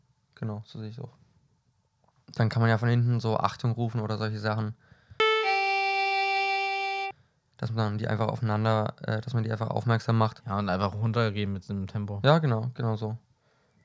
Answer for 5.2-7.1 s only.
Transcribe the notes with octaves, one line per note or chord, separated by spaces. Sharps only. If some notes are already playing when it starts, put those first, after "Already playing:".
Already playing: A4
G4